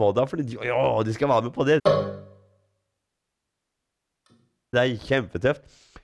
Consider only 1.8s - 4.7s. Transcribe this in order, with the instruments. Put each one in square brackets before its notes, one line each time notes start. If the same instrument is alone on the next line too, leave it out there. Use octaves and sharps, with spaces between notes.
[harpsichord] G2 D3 C#5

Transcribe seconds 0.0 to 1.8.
hva da. For de, ja, de skal være med på det.